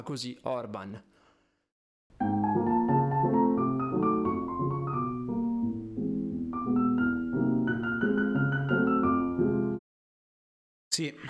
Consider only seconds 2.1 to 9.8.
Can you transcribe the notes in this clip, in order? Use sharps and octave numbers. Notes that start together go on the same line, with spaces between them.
G#2 G5
G#5
F3 A#3
A5
C#3 A5
A5
F3 A3 C4
A#5
C3 D6
D#6
D#3 F#3 A3
D6
F2 C#6
C6
C#3 F3
C#6
D#6
B2 D6
G3 A#3
A2
E3 G#3 C4
E2
D6
B2 G#3 B3
E6
E2 F6
C3 D#3 F#3 A#3
A#2 F#6
F6
F3 G#3 C4 F#6
F#6
C#3 F6
F#6
F#3 A3 C4 F6
E6
F2 D6
C3 F3 G#3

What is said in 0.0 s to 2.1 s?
così Orban.